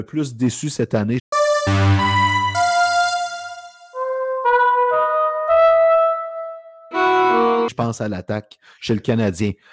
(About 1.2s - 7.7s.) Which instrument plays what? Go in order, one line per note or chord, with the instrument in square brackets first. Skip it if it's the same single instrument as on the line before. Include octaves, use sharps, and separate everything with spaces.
[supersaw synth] D5
G2
B5
F5
[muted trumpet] C5
B4
D#5
E5
[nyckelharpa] E4 F#4
A#3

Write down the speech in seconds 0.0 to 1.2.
plus déçu cette année,